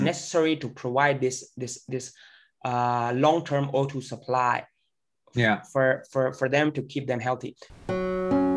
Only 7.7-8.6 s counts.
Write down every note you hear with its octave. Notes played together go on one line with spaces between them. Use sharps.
F#3
C#4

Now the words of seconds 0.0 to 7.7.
necessary to provide this, this, this uh, long-term O2 supply yeah. for, for, for them to keep them healthy.